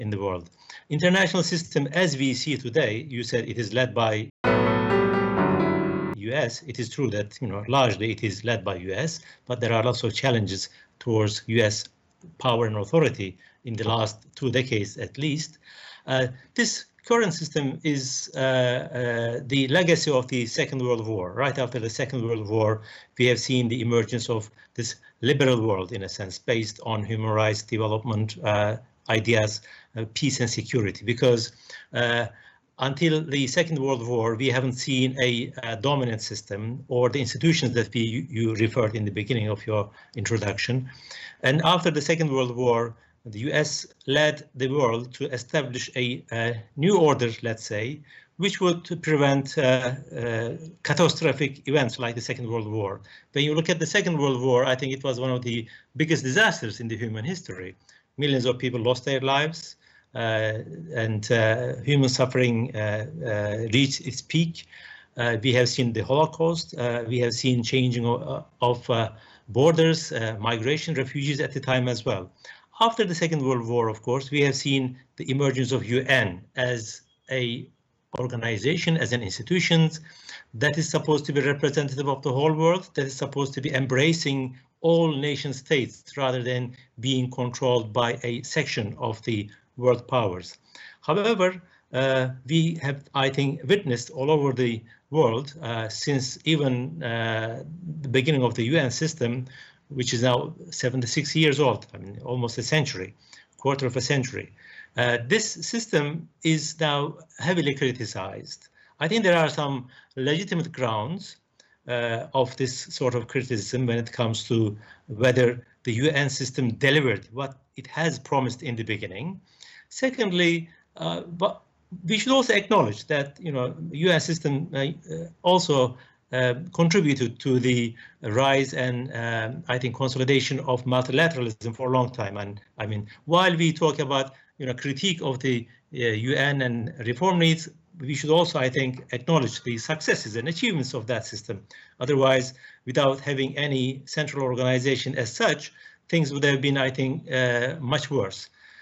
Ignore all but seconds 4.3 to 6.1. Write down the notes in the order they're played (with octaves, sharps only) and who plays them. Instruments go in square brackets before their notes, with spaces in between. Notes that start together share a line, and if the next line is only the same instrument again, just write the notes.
[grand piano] B1 A2 F#3 A3 B3 B4
A3 A4
G3 G4
G3 G4
G1 F#2 D3 F#3 G3 F#4
E4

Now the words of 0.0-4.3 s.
in the world. International system as we see today, you said it is led by